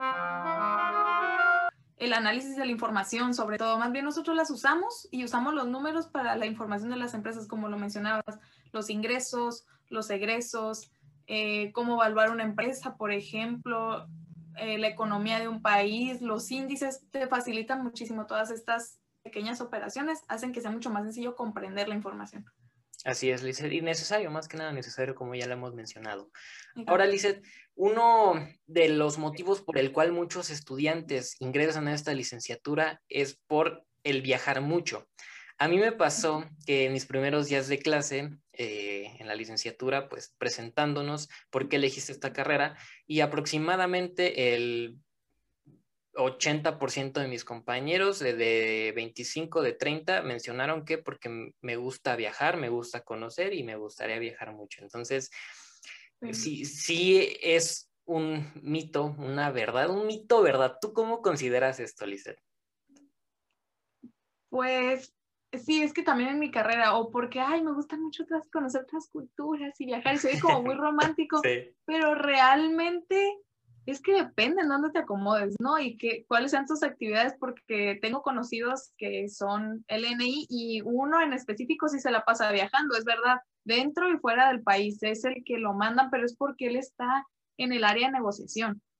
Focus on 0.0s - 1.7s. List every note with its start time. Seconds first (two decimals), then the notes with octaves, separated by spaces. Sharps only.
0.01 C4
0.13 F3
0.44 E4
0.58 G#3
0.77 F4
0.91 G#4
1.04 F4
1.20 F#4
1.38 F5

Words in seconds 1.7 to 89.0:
el análisis de la información, sobre todo. Más bien nosotros las usamos y usamos los números para la información de las empresas, como lo mencionabas, los ingresos, los egresos, eh, cómo evaluar una empresa, por ejemplo, eh, la economía de un país, los índices, te facilitan muchísimo todas estas pequeñas operaciones, hacen que sea mucho más sencillo comprender la información. Así es, Lizeth, y necesario, más que nada necesario, como ya lo hemos mencionado. Ahora, Lizeth, uno de los motivos por el cual muchos estudiantes ingresan a esta licenciatura es por el viajar mucho. A mí me pasó que en mis primeros días de clase, eh, en la licenciatura, pues presentándonos por qué elegiste esta carrera, y aproximadamente el 80% de mis compañeros de, 25, de 30 mencionaron que porque me gusta viajar, me gusta conocer y me gustaría viajar mucho. Entonces, sí, sí es un mito, una verdad, un mito, ¿verdad? ¿Tú cómo consideras esto, Lizeth? Pues sí, es que también en mi carrera, o porque, ay, me gusta mucho conocer otras culturas y viajar, y soy como muy romántico, pero realmente es que depende en dónde te acomodes, ¿no? Y que, cuáles sean tus actividades, porque tengo conocidos que son LNI y uno en específico sí se la pasa viajando, es verdad, dentro y fuera del país, es el que lo mandan, pero es porque él está en el área de negociación.